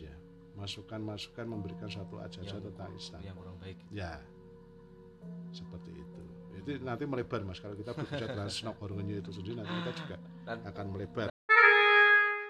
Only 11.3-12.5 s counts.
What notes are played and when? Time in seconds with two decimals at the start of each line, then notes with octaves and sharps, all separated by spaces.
11.50 A4
11.56 A#4
11.63 G#4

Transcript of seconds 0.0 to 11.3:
ya masukan-masukan memberikan suatu ajaran tentang Islam Yang kurang baik. ya seperti itu. Itu nanti melebar mas. Kalau kita berbicara tentang Snogornyo itu sendiri nanti kita juga akan melebar